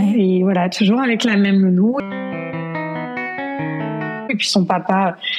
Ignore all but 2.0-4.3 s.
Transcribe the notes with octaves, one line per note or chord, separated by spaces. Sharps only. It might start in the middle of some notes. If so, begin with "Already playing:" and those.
Already playing: G3
C4
E3
E3
D#4
B3
F#4
C#4
D#3
A3
F#4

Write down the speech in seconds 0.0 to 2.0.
et voilà, toujours avec la même nounou.